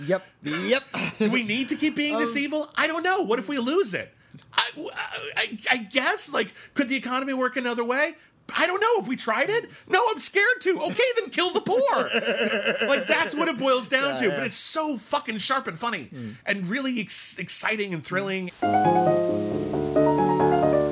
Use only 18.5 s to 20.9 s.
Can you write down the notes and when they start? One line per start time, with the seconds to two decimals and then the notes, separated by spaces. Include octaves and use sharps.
18.62 G#2 F5
18.73 F#5
18.84 F3 G#5
18.95 F#5
19.06 F3 D#5
19.29 G#2
19.51 D2
19.73 D2
19.96 D3 D#5
20.06 A#5
20.18 F#3 G#5
20.29 A#5
20.39 D2 G#5
20.52 F5
20.62 D2 D#5
20.73 D5